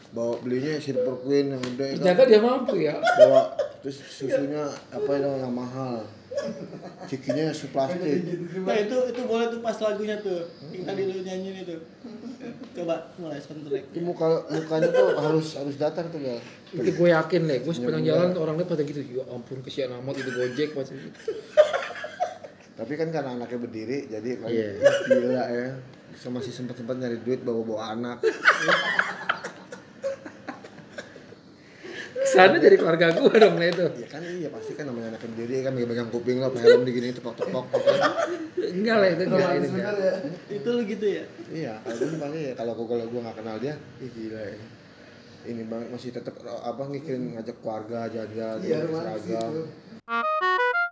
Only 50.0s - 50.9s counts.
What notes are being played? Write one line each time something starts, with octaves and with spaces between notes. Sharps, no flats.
A#3
D#5
F#4
B4
F5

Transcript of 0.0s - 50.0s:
Bawa belinya super queen yang udah ya kan? Ternyata dia mampu ya. Bawa terus susunya apa itu yang mahal. Cikinya suplastik. nah itu itu boleh tuh pas lagunya tuh yang tadi lu nyanyiin itu coba mulai soundtrack Itu muka mukanya tuh harus harus datang tuh gal. Itu gue yakin le, gue sepanjang jalan orang lihat pada gitu. Ya ampun kesian amat itu gojek macam gitu. Tapi kan karena anaknya berdiri jadi kan Iya. gila ya. Bisa masih sempat sempat nyari duit bawa bawa anak. Sana jadi keluarga gue dong le itu. Ya kan iya pasti kan namanya anak berdiri kan megang kuping lo helm digini tepok tepok kan. Enggak le itu enggak enggak. ya. itu lu gitu ya Iya, kalau gue paling ya kalau gue kalau gue nggak kenal dia, ih gila ya. Ini banget masih tetap apa ngikirin ngajak keluarga jajan, Iya, seragam.